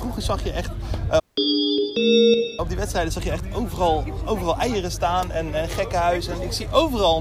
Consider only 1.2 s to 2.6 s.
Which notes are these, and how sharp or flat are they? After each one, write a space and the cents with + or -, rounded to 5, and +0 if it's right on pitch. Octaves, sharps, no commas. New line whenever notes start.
D4 +0 G#4 -20
A3 +0 A#4 +0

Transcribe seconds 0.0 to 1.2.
Vroeger zag je echt, eh,